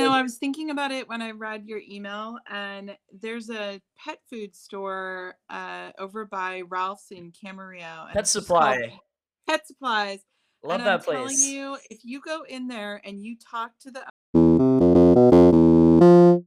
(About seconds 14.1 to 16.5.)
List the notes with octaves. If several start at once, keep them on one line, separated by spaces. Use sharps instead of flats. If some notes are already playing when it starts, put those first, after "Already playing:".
E2
C3
F2
F2
B2
F2
E2
F3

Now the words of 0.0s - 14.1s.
know, I was thinking about it when I read your email, and there's a pet food store uh, over by Ralph's in Camarillo. and Pet Supply. Pet Supplies. Love and that I'm telling place. you, if you go in there and you talk to the